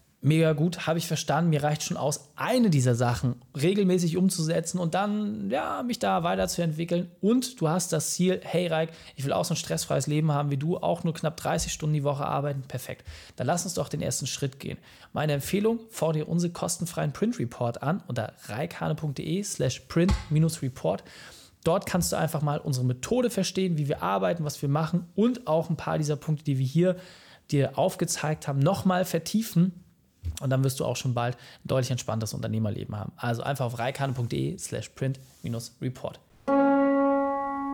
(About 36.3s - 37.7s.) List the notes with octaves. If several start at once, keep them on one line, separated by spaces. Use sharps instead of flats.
C#4